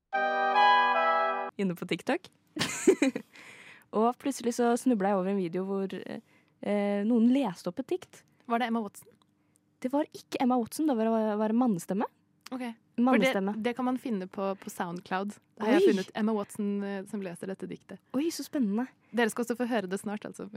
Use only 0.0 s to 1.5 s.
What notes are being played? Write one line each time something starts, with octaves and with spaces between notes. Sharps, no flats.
G3 B3 G4 D#5 G5
G#5 B5
E5 G#5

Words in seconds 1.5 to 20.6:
inne på TikTok. og plutselig så snubla jeg over en video hvor eh, noen leste opp et dikt. Var det Emma Watson? Det var ikke Emma Watson, det var, var en mannestemme. Ok. For det, det kan man finne på, på Soundcloud. Da har jeg funnet Emma Watson eh, som leser dette diktet. Oi, så spennende. Dere skal også få høre det snart, altså.